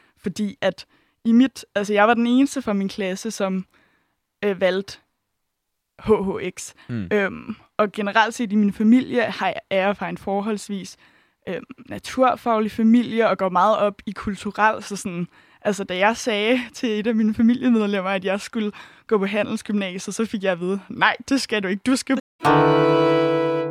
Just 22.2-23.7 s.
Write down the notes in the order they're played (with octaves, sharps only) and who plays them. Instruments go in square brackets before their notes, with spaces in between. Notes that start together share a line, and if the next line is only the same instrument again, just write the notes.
[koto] D3 D#3 [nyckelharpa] E4 B4